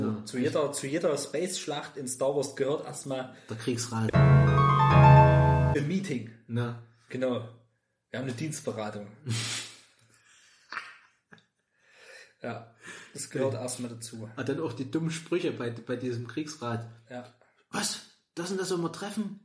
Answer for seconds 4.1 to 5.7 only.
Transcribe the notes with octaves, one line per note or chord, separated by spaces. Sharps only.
E2 C#3 F#3 A3 E5
D#6
C#6
C6
A5
E2 C#3 G#3 G#5
A5
A5